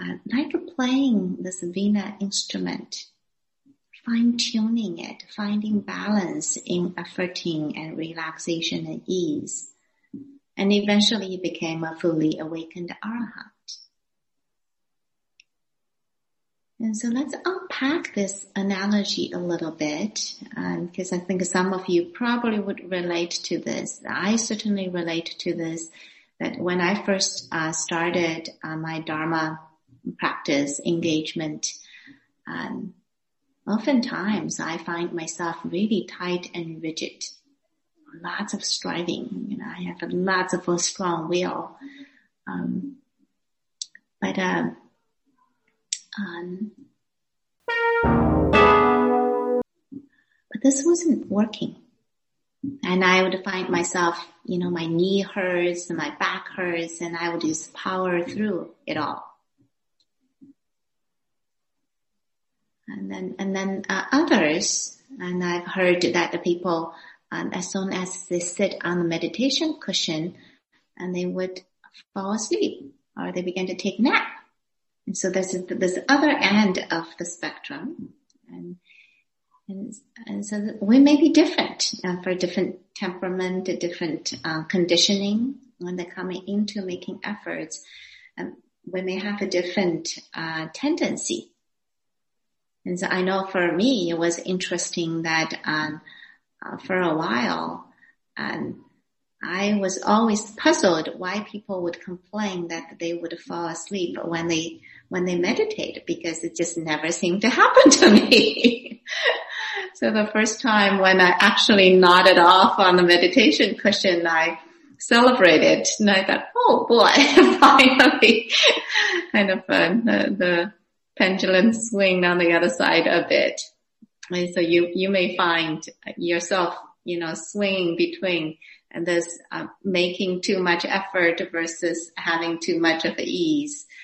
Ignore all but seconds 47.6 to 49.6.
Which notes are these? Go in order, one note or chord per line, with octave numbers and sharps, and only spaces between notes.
A#4
A#1 D#2 C3
B3 D4 G#4 E5